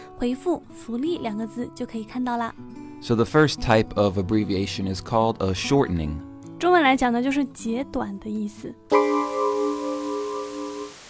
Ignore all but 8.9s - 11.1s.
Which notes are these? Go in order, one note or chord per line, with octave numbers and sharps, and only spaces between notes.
D4 G#4 C5 B5 C6 D6